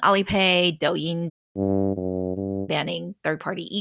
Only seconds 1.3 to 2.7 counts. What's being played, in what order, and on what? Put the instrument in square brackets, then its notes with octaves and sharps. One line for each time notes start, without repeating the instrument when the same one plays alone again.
[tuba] G2
F#2
G2